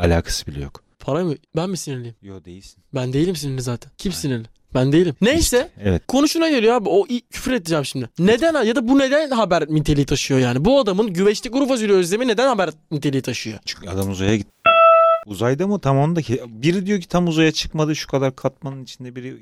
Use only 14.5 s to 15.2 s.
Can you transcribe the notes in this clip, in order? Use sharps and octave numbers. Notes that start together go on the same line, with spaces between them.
E5